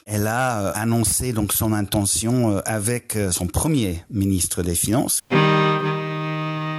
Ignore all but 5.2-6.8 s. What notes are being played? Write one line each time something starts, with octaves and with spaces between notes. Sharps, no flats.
D#3 G3
D#3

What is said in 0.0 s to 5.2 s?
Elle a euh, annoncé donc son intention euh, avec euh, son premier ministre des Finances,